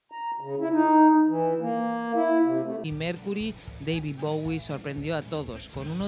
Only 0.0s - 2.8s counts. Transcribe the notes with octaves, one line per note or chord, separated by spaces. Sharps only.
A#5
C#3
E4
D#4
E3
A#3
E4
C3
A3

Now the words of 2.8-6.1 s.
y Mercury, David Bowie sorprendió a todos con uno